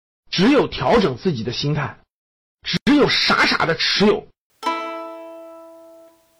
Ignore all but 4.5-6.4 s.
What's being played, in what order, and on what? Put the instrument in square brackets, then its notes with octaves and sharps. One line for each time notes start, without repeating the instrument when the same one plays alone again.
[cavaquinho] E4 A4